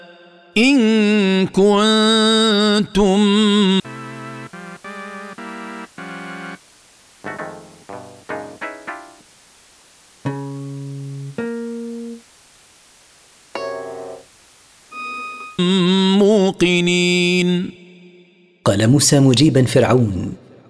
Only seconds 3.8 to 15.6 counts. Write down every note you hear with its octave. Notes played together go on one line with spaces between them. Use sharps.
C3 A3 E4
F3 G3
G3 G#3 D5
G3 A#3 E4
F3 G3 C#4 F#5
G1 G#2 A3 F#4
F2 D#3 G#3 A3
G2 B2
F#2 A#2 C#3 G#3 D4 D#4
C#4 D#4 E4 G#4 B4 E5
D4 E4 F4 G4
C#3
A#3
F#2 C3 C#5
D#6